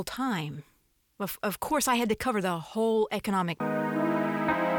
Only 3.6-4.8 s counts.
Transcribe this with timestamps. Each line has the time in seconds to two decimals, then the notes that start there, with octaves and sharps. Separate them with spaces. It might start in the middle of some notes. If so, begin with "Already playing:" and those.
Already playing: D#3 G#3 B3 D#4
3.93 E4
4.48 F3 G#3 C4 D#4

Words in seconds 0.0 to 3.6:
time. Of, of course, I had to cover the whole economic